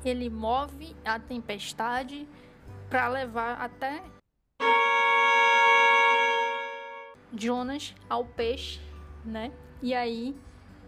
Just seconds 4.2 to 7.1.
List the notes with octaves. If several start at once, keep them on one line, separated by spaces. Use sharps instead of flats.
A#4 C#5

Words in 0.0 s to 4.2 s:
Ele move a tempestade para levar até